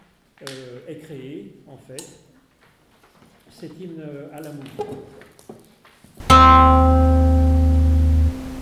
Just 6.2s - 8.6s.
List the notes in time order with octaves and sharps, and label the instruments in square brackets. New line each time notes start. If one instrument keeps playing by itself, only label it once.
[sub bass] D#2 [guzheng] C4